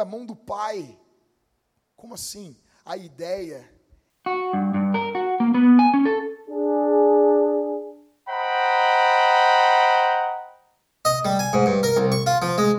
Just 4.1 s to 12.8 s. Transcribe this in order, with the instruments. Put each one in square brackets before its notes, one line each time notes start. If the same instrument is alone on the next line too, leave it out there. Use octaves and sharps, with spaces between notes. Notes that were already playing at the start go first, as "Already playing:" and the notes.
[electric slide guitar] F#4
G2
G2
A#4
F#4
A#3
B3
G#5
C#4
A4
[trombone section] D4 G#4
[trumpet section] C5 D#5 F#5 G5 A#5 B5
[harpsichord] D#5
G3
G#5
G#2
G2
A#4
C2
C#6
F4
F3
G#3